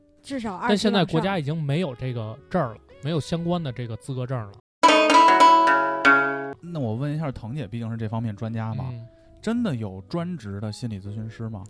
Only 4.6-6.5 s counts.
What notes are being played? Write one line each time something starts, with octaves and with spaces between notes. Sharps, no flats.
E4
A3 D#4
D#4
E4
F#3
E4
C#3
C#3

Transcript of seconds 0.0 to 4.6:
至少二。但现在国家已经没有这个证了，没有相关的这个资格证了。